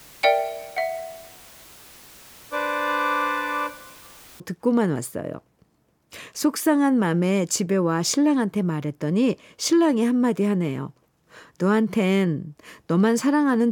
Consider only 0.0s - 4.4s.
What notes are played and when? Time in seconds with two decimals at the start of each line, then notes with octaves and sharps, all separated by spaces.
0.23 A#4 D5 E5 G5 C#7
0.77 E5 F#5
2.52 D4 B4 C5 D5 D6